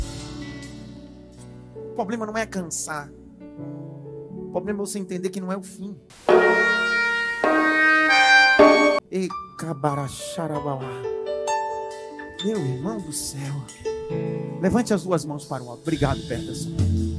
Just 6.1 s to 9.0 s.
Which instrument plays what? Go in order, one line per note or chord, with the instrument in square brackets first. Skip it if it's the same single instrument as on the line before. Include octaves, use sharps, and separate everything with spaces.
[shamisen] F#3 G#3 A3 [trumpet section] A#4
[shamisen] D#3 [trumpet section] D#4
[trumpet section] D4 C5 G5
[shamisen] D4 G#4 D#5 [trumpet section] C#6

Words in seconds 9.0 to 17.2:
E Meu irmão do céu. Levante as duas mãos para o alto. Obrigado, Peterson.